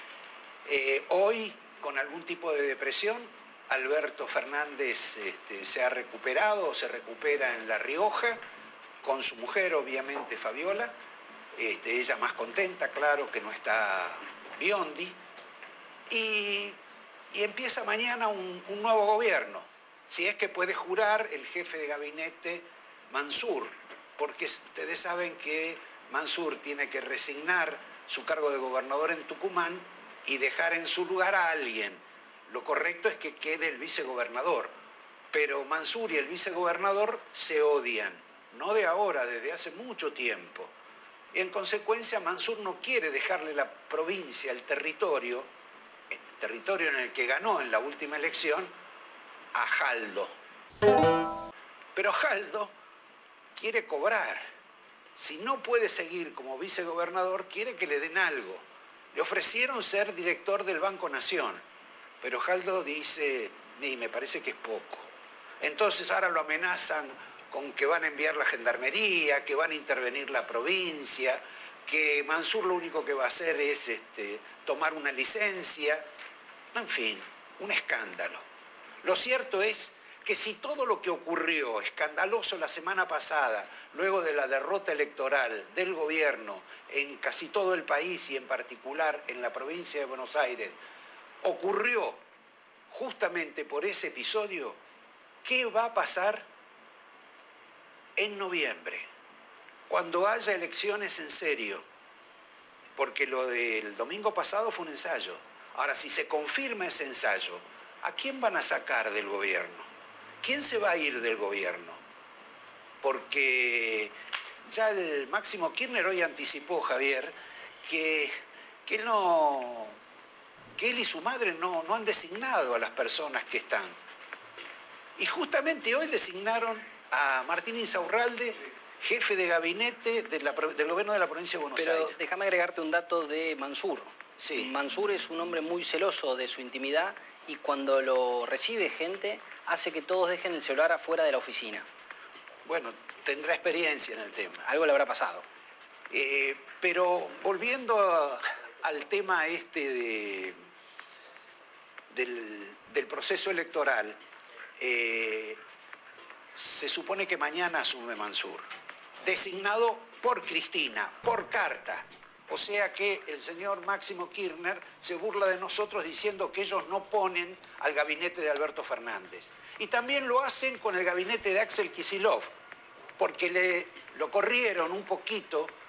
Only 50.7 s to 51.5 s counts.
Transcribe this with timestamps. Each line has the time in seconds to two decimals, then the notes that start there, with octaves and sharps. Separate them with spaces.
50.82 G#3
50.87 C4
50.92 B3
50.98 D#4
51.03 E3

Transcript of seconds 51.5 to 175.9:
Pero Jaldo quiere cobrar. Si no puede seguir como vicegobernador, quiere que le den algo. Le ofrecieron ser director del Banco Nación, pero Jaldo dice, ni me parece que es poco. Entonces ahora lo amenazan con que van a enviar la gendarmería, que van a intervenir la provincia, que Mansur lo único que va a hacer es este, tomar una licencia. En fin, un escándalo. Lo cierto es que si todo lo que ocurrió escandaloso la semana pasada, luego de la derrota electoral del gobierno en casi todo el país y en particular en la provincia de Buenos Aires, ocurrió justamente por ese episodio, ¿qué va a pasar en noviembre? Cuando haya elecciones en serio, porque lo del domingo pasado fue un ensayo. Ahora, si se confirma ese ensayo, ¿a quién van a sacar del gobierno? ¿Quién se va a ir del gobierno? Porque ya el Máximo Kirchner hoy anticipó, Javier, que que él no, que él y su madre no, no han designado a las personas que están. Y justamente hoy designaron a Martín Insaurralde, jefe de gabinete de la pro- del gobierno de la provincia de Buenos Pero Aires. déjame agregarte un dato de Mansur. Sí. Mansur es un hombre muy celoso de su intimidad y cuando lo recibe gente hace que todos dejen el celular afuera de la oficina. Bueno, tendrá experiencia en el tema. Algo le habrá pasado. Eh, pero volviendo a- al tema este de, del, del proceso electoral, eh, se supone que mañana asume Mansur, designado por Cristina, por carta. O sea que el señor Máximo Kirchner se burla de nosotros diciendo que ellos no ponen al gabinete de Alberto Fernández. Y también lo hacen con el gabinete de Axel Kisilov, porque le, lo corrieron un poquito